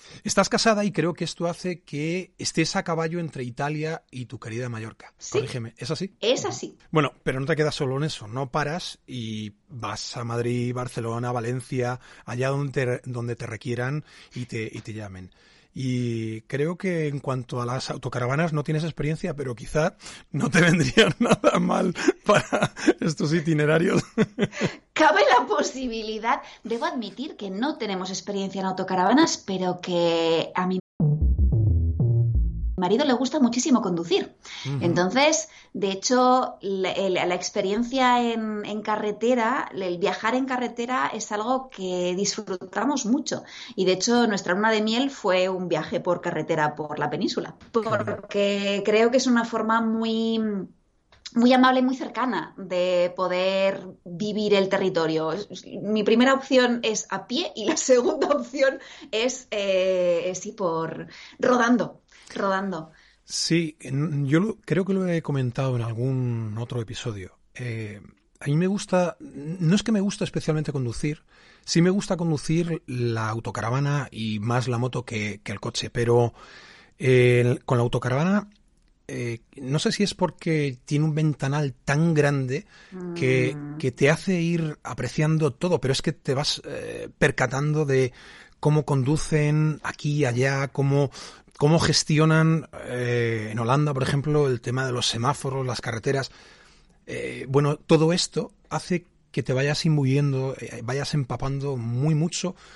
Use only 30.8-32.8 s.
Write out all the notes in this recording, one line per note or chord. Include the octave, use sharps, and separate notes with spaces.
D3
B1
C2
A2
E2
A#2
A1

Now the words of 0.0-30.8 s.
Estás casada y creo que esto hace que estés a caballo entre Italia y tu querida Mallorca. Corrígeme, ¿es así? Es así. Bueno, pero no te quedas solo en eso, no paras y vas a Madrid, Barcelona, Valencia, allá donde te, donde te requieran y te, y te llamen. Y creo que en cuanto a las autocaravanas no tienes experiencia, pero quizá no te vendría nada mal para estos itinerarios. Cabe la posibilidad, debo admitir que no tenemos experiencia en autocaravanas, pero que a mi